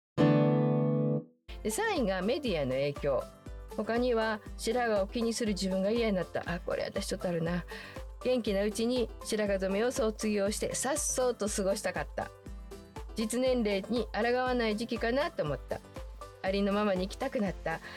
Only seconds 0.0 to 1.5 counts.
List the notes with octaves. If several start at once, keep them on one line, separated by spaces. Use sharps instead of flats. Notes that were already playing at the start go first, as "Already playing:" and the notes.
D3 E3 A3 B3 C#4 D4